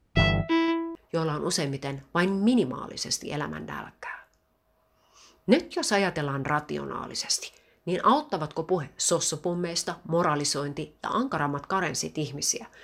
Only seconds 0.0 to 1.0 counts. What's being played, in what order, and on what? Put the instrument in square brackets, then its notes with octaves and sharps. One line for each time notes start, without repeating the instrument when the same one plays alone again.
[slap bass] G1 G2 E3 [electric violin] E5
[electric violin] E4